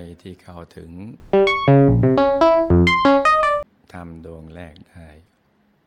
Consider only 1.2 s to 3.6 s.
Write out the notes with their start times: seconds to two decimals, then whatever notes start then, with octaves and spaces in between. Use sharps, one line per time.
1.33 G3
1.47 C#6
1.68 C#3
1.88 A#1
2.03 C3
2.17 C#4
2.41 E4
2.70 F2
2.87 C6
3.05 C#4
3.25 D#5
3.43 D5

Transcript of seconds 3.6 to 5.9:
ธรรมดวงแรกได้